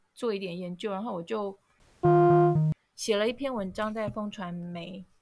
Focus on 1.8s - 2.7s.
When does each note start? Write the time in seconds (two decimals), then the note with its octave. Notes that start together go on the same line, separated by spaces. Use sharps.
2.04 D#3 F4
2.30 D#3
2.55 D#3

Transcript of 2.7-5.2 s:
写了一篇文章在风传媒，